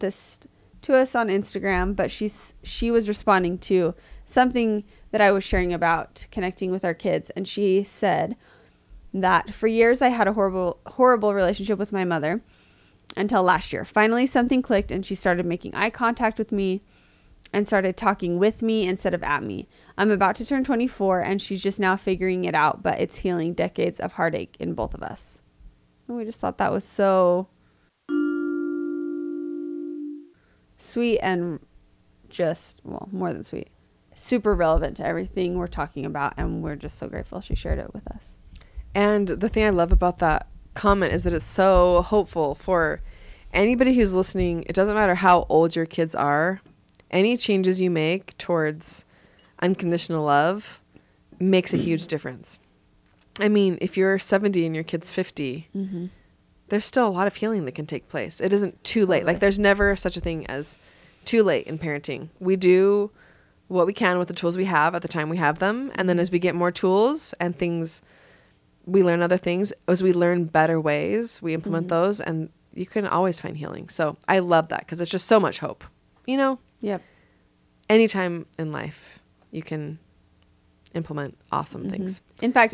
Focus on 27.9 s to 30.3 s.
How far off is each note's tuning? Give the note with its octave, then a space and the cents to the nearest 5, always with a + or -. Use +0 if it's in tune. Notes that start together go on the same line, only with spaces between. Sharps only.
D4 +0 F4 +0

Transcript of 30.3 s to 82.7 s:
sweet and just, well, more than sweet. Super relevant to everything we're talking about and we're just so grateful she shared it with us. And the thing I love about that comment is that it's so hopeful for anybody who's listening. It doesn't matter how old your kids are, any changes you make towards unconditional love makes a huge difference. I mean, if you're 70 and your kid's 50, Mm-hmm. There's still a lot of healing that can take place. It isn't too late. Like, there's never such a thing as too late in parenting. We do what we can with the tools we have at the time we have them. And then as we get more tools and things, we learn other things. As we learn better ways, we implement those, and you can always find healing. So I love that because it's just so much hope. You know, Yep. anytime in life, you can implement awesome things. Mhm. In fact,